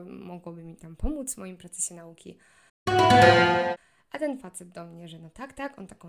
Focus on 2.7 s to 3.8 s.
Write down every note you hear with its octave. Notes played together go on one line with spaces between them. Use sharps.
F#4
E4
B3
F3